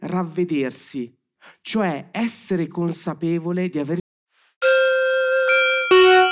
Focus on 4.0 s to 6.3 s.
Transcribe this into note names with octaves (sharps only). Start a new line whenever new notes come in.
C5 F6
F6 D7
F#4 E7 F#7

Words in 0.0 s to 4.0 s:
ravvedersi, cioè essere consapevole di aver